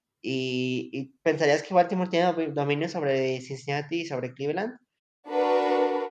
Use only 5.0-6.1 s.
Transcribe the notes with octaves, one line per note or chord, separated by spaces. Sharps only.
D4 F#4 A#4 B4